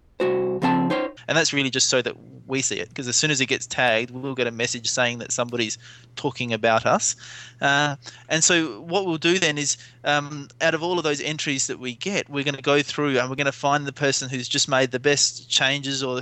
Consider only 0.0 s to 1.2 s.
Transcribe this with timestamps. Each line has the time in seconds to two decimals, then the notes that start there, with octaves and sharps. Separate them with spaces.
0.20 C2 F#4 C5
0.62 C#3 F3 C4 E5 A5
0.90 D#4 C5 C#5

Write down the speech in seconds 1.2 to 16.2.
And that's really just so that we see it because as soon as it gets tagged, we'll get a message saying that somebody's talking about us. Uh, and so what we'll do then is um, out of all of those entries that we get, we're going to go through and we're going to find the person who's just made the best changes or